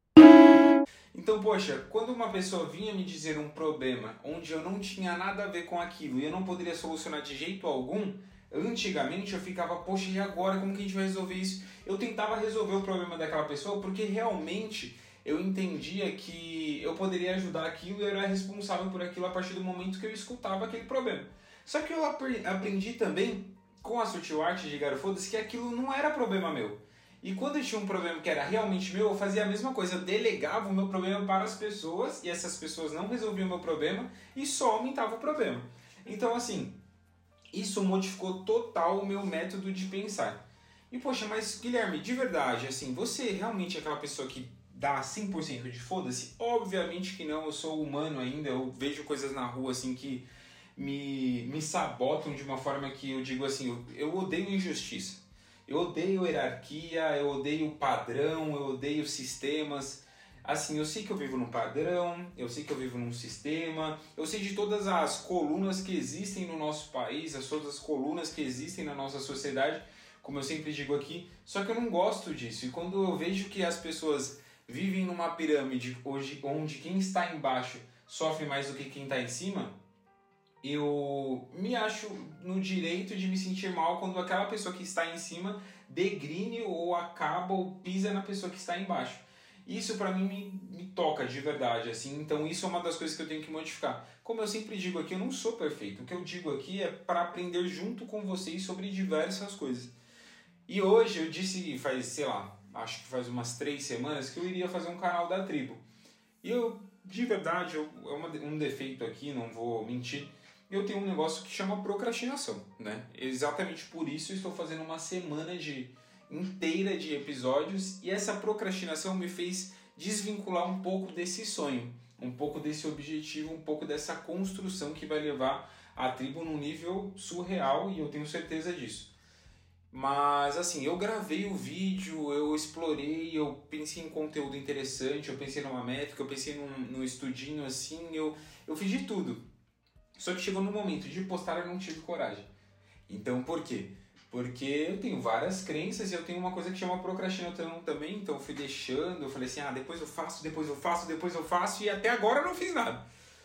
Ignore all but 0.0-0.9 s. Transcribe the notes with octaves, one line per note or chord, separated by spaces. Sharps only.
C#4 D#4 E4